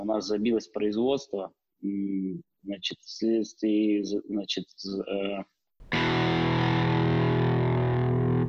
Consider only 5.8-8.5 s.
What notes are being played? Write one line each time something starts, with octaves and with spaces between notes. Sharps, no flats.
E2 B2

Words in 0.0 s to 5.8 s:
у нас забилось производство, значит, вследствие значит, э,